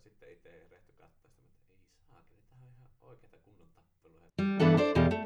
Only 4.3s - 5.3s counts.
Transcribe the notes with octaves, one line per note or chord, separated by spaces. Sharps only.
G3
G2 E3 B3 D4 A4 F#5
D4 C5 D5
E2 B2 G4 G#4 F5
A3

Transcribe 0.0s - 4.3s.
Sitten itse rehty katsoo sitä, että ei saakeli, tää on ihan oikeita kunnon tappelua ja